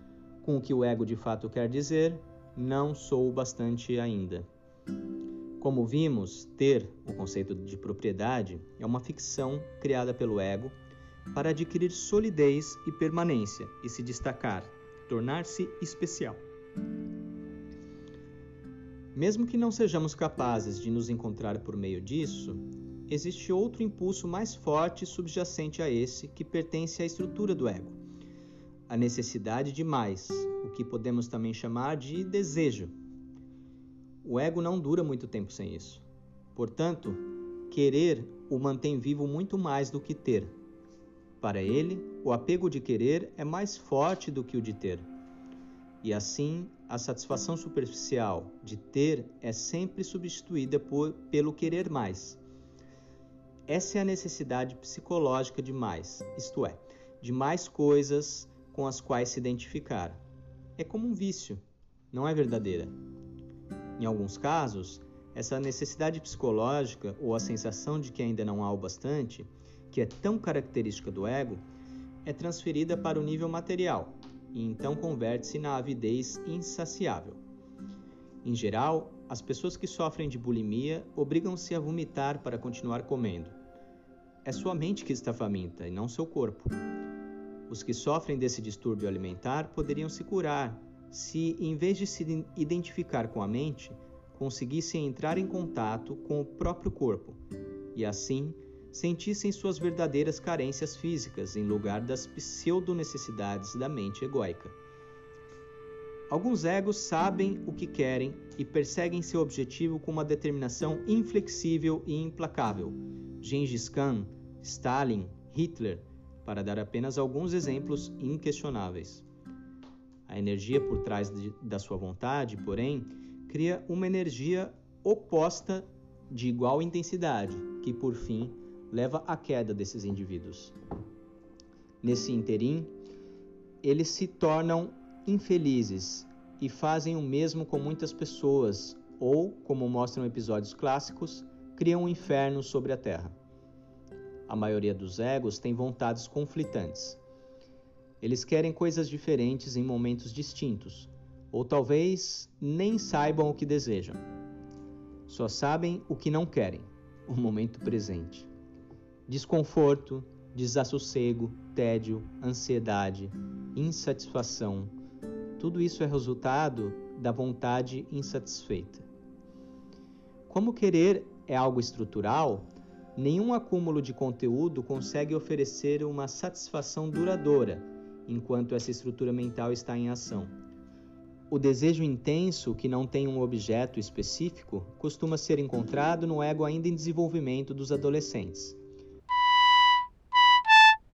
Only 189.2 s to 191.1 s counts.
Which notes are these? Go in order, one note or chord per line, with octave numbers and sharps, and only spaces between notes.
B5
B5
A5